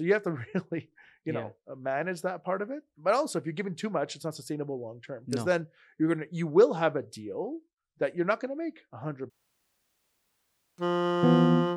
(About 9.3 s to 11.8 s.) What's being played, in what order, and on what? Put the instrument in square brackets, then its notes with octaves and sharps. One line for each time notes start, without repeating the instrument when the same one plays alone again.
[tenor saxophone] F3
[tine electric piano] E3 B3